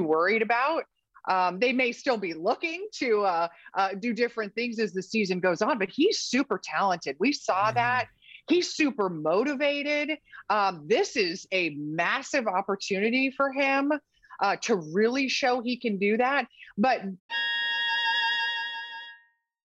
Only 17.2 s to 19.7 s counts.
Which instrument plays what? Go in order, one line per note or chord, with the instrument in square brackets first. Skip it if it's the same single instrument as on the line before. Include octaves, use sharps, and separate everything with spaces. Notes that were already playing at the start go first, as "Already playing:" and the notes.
[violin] A#5 G#6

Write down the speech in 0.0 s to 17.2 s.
worried about. Um, they may still be looking to uh, uh, do different things as the season goes on, but he's super talented. We saw mm-hmm. that. He's super motivated. Um, this is a massive opportunity for him uh, to really show he can do that. But